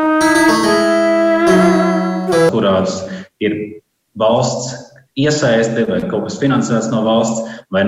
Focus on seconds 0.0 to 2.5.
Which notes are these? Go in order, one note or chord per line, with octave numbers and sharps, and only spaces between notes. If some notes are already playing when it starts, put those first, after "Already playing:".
Already playing: D#4
E4
E4
A3
G#3 E4
F#3
F#4
E3 E4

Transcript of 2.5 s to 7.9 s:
kurās ir valsts iesaiste vai kaut kas finansēts no valsts vai